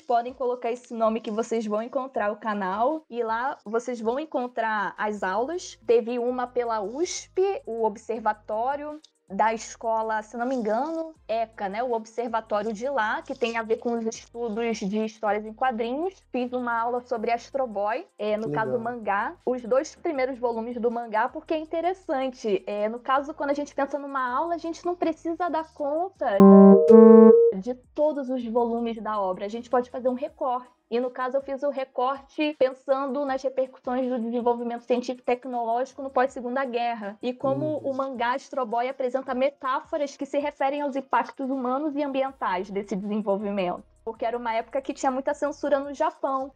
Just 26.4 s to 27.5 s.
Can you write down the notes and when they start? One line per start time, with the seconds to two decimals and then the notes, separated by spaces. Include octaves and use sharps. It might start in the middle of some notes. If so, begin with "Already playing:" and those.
Already playing: G3 C6
26.52 D#5
26.71 A#4
26.89 A3 A#4
27.08 A#4
27.26 A#4